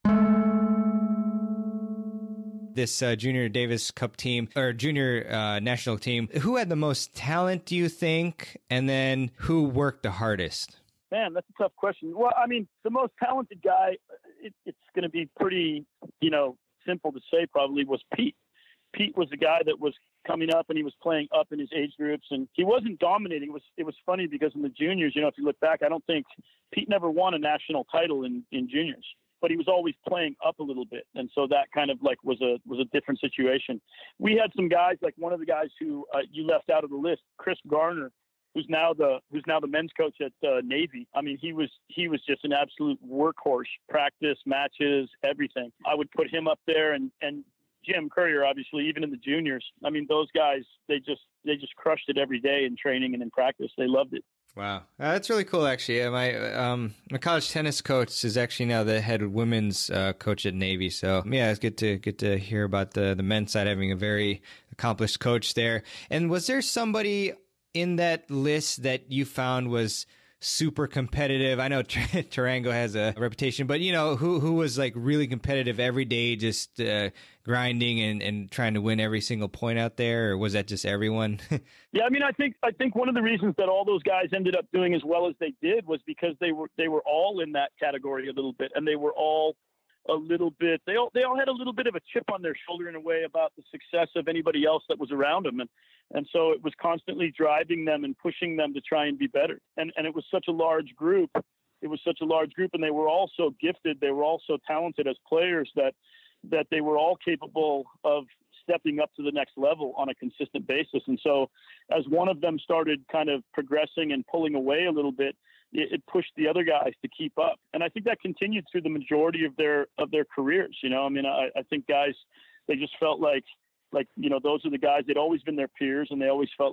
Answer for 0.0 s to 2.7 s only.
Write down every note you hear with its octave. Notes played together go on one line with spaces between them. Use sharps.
G#3 A3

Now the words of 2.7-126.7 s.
this uh, Junior Davis Cup team or Junior uh, National team, who had the most talent, do you think? And then who worked the hardest? Man, that's a tough question. Well, I mean, the most talented guy, it, it's going to be pretty, you know, simple to say probably was Pete. Pete was the guy that was coming up and he was playing up in his age groups and he wasn't dominating. It was it was funny because in the juniors, you know, if you look back, I don't think Pete never won a national title in, in juniors. But he was always playing up a little bit. And so that kind of like was a was a different situation. We had some guys like one of the guys who uh, you left out of the list, Chris Garner, who's now the who's now the men's coach at uh, Navy. I mean, he was he was just an absolute workhorse. Practice, matches, everything. I would put him up there, and and Jim Courier, obviously, even in the juniors. I mean, those guys they just they just crushed it every day in training and in practice. They loved it. Wow, uh, that's really cool. Actually, my um, my college tennis coach is actually now the head women's uh, coach at Navy. So yeah, it's good to get to hear about the the men's side having a very accomplished coach there. And was there somebody in that list that you found was super competitive. I know Tarango has a reputation, but you know who who was like really competitive every day, just uh, grinding and, and trying to win every single point out there, or was that just everyone? yeah, I mean, I think I think one of the reasons that all those guys ended up doing as well as they did was because they were they were all in that category a little bit, and they were all a little bit they all they all had a little bit of a chip on their shoulder in a way about the success of anybody else that was around them and and so it was constantly driving them and pushing them to try and be better. And, and it was such a large group. It was such a large group and they were all so gifted. They were all so talented as players that, that they were all capable of stepping up to the next level on a consistent basis. And so as one of them started kind of progressing and pulling away a little bit, it, it pushed the other guys to keep up. And I think that continued through the majority of their, of their careers. You know, I mean, I, I think guys, they just felt like, like you know those are the guys they'd always been their peers and they always felt